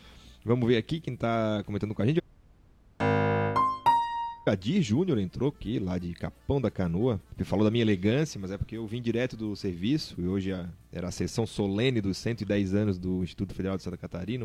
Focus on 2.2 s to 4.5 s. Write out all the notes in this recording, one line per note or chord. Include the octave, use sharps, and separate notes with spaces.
G#1
C6
A#5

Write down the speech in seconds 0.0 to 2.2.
Vamos ver aqui quem está comentando com a gente.